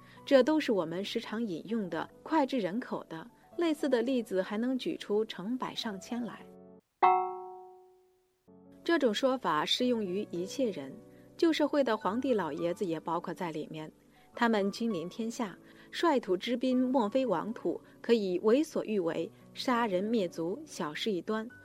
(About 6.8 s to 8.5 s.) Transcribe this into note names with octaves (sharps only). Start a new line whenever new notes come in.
F#4 F#5 G5 A#5 C#6 E6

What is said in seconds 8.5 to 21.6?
这种说法适用于一切人，旧社会的皇帝老爷子也包括在里面。他们君临天下，率土之滨，莫非王土，可以为所欲为，杀人灭族，小事一端。